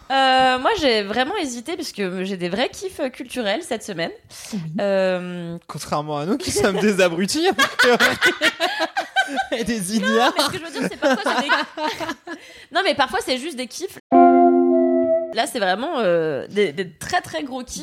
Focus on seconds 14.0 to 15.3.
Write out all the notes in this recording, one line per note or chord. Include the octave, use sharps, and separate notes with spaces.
C4 F4 F5
E5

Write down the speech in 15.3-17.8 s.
Là, c'est vraiment euh, des, des très très gros kiffs.